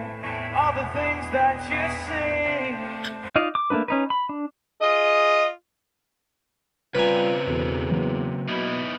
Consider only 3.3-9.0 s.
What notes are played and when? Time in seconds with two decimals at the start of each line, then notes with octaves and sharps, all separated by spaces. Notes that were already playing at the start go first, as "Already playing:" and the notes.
3.36 D#4 F4 D5 D#5 F5
3.55 D6
3.70 A3 A#3 D4 D#4 B4
3.88 C#4 D#4 B4
4.10 B5
4.29 D4
4.81 F4 G#4 D#5
6.95 C#3 G3 C4 F4 B4 G#5 A#5
7.47 E1 E2 F#4 A4
7.91 F#3 A#3
8.49 B2 B3 D#4 E4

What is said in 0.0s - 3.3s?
all the things that you see.